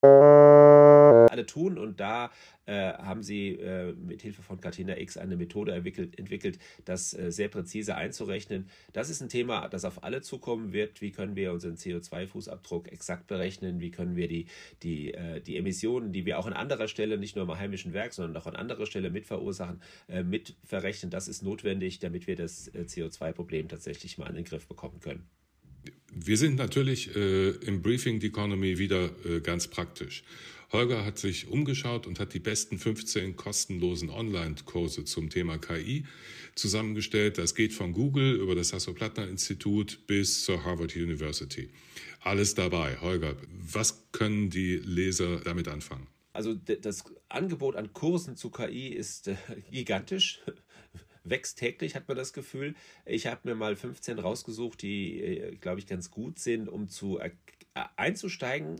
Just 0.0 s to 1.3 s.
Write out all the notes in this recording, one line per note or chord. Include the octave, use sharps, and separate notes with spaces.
C#3
D3
A#2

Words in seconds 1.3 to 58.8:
alle tun und da äh, haben sie äh, mit Hilfe von Catena X eine Methode entwickelt, entwickelt das äh, sehr präzise einzurechnen. Das ist ein Thema, das auf alle zukommen wird. Wie können wir unseren CO2-Fußabdruck exakt berechnen? Wie können wir die, die, äh, die Emissionen, die wir auch an anderer Stelle, nicht nur im heimischen Werk, sondern auch an anderer Stelle mit verursachen, äh, mit verrechnen? Das ist notwendig, damit wir das äh, CO2-Problem tatsächlich mal in den Griff bekommen können. Wir sind natürlich äh, im Briefing the Economy wieder äh, ganz praktisch. Holger hat sich umgeschaut und hat die besten 15 kostenlosen Online-Kurse zum Thema KI zusammengestellt. Das geht von Google über das Hasso-Plattner-Institut bis zur Harvard University. Alles dabei. Holger, was können die Leser damit anfangen? Also das Angebot an Kursen zu KI ist äh, gigantisch wächst täglich, hat man das Gefühl. Ich habe mir mal 15 rausgesucht, die, äh, glaube ich, ganz gut sind, um zu einzusteigen,